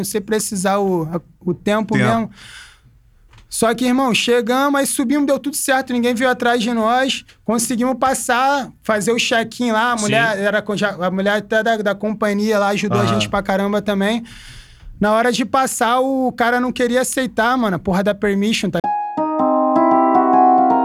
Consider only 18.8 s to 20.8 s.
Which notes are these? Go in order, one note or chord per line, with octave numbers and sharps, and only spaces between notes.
G#5
D#4
C4
E4
G4
F#4
G#5
F5
A#4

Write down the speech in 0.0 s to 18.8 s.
não sei precisar o, o tempo, Tempo. mesmo. Só que, irmão, chegamos, aí subimos, deu tudo certo, ninguém veio atrás de nós, conseguimos passar, fazer o check-in lá, a mulher, era, a mulher até da, da companhia lá ajudou a Aham. gente pra caramba também. Na hora de passar, o cara não queria aceitar, mano, a porra da permission, tá